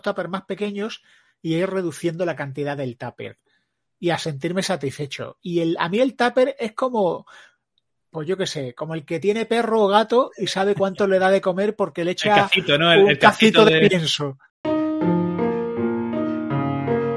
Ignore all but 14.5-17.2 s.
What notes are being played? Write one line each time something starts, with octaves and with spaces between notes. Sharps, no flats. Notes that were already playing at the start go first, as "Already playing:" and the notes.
D#4
F3
A#3
A#2
D#4
C#3
A#3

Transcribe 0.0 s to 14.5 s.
tuppers más pequeños y ir reduciendo la cantidad del tupper y a sentirme satisfecho. Y el, a mí el tupper es como, pues yo qué sé, como el que tiene perro o gato y sabe cuánto le da de comer porque le echa ¿no? un cacito de... pienso.